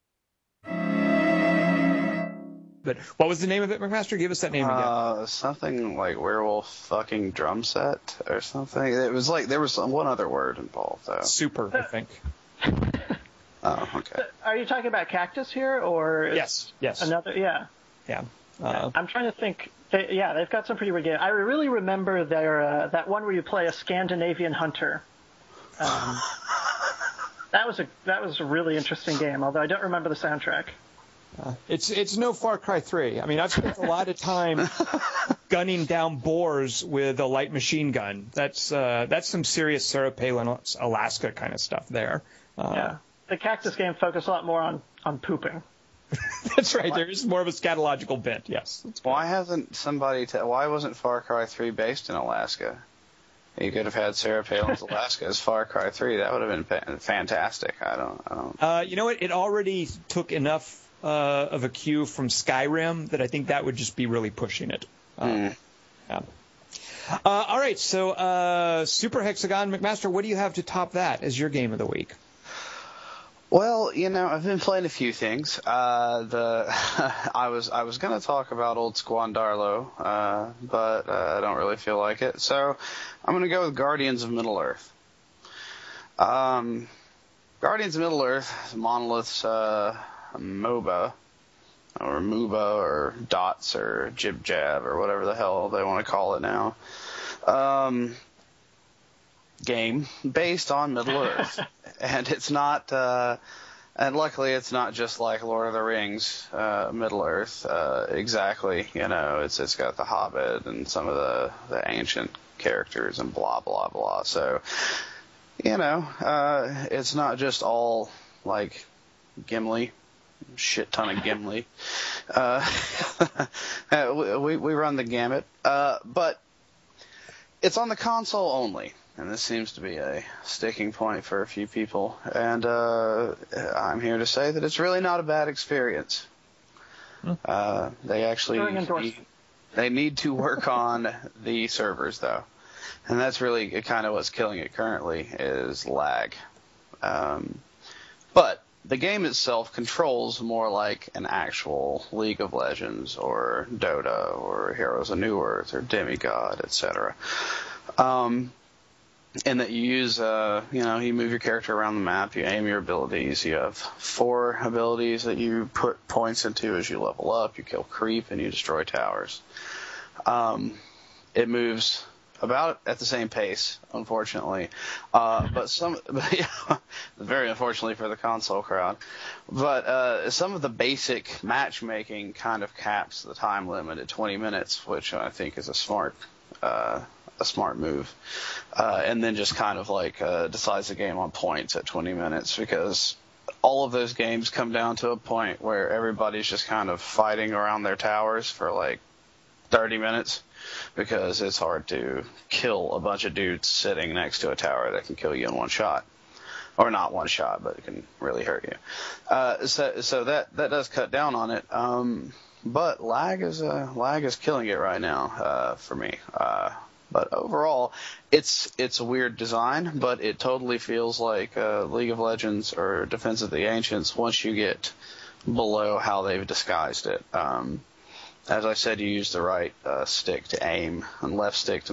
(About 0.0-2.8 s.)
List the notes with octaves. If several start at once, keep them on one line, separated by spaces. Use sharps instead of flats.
F3 G#3 C#4 D#4 E5